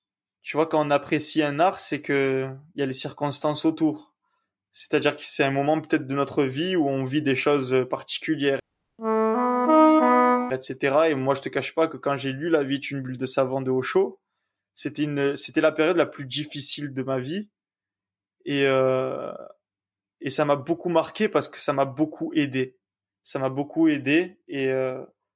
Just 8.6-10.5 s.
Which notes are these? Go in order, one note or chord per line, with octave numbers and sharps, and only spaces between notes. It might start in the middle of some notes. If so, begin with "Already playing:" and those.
A3
B3
D#4
B3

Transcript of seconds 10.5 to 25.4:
etc. Et moi, je te cache pas que quand j'ai lu La vie est bulle de savon de Osho, c'était une, c'était la période la plus difficile de ma vie. Et, euh, et ça m'a beaucoup marqué parce que ça m'a beaucoup aidé. Ça m'a beaucoup aidé et euh,